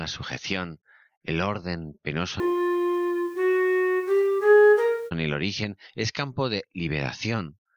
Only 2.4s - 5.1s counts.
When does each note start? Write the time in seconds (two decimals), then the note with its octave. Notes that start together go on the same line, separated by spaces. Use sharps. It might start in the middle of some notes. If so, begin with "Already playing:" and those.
Already playing: F4
3.36 F#4
4.07 G4
4.41 G#4
4.77 A#4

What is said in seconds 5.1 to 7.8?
en el origen es campo de liberación